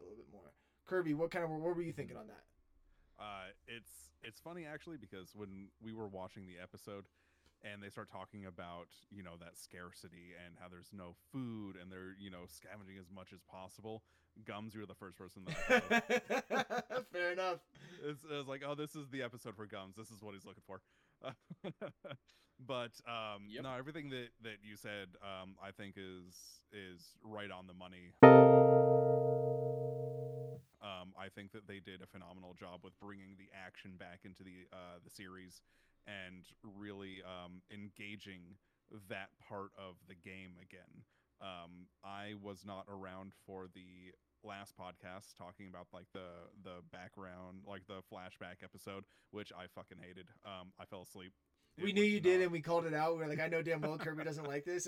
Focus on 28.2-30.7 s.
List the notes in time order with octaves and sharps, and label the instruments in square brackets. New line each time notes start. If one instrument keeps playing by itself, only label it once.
[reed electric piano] C3 A4 A#4 D#5 F5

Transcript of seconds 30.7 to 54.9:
Um, I think that they did a phenomenal job with bringing the action back into the uh, the series and really um, engaging that part of the game again. Um, I was not around for the last podcast talking about like the the background like the flashback episode which i fucking hated um i fell asleep It we knew you did, and we called it out. We were like, I know damn well Kirby doesn't like this.